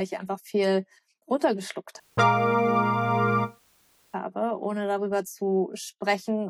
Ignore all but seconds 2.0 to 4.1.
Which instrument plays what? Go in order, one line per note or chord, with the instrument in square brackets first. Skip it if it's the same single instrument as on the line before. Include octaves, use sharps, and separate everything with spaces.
[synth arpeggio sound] A#2 G#3 A#4 F5 D6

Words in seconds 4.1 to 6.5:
habe, ohne darüber zu sprechen